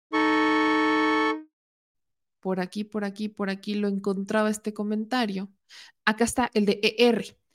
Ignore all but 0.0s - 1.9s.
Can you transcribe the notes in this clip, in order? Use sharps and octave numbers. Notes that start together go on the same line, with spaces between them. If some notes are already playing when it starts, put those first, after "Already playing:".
D#4 A4 C#6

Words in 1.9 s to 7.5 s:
por aquí, por aquí, por aquí, lo encontraba este comentario. Acá está el de ER.